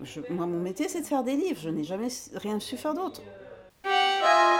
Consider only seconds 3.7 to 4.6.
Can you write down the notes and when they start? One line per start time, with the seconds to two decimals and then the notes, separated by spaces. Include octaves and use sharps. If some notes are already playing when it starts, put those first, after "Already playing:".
3.86 G4 F#5
4.22 F4 D#5 E5 G#5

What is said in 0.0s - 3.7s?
moi, mon métier, c'est de faire des livres. Je n'ai jamais rien su faire d'autre.